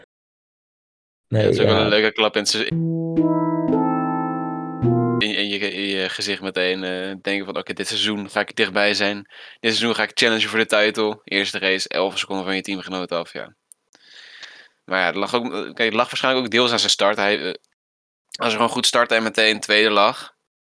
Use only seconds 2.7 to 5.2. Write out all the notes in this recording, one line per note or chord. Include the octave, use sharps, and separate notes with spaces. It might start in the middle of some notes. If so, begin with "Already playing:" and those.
E3
D#4 E4
C4 A4
B2 A#3 F4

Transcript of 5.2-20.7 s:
je, in je gezicht meteen. eh, denken van, oké, dit seizoen ga ik er dichtbij zijn. Dit seizoen ga ik challengen voor de title. Eerste race, 11 seconden van je teamgenoot af, ja. Maar ja, het lag, ook, kijk, het lag waarschijnlijk ook deels aan zijn start. Hij, eh, als hij gewoon goed startte en meteen tweede lag,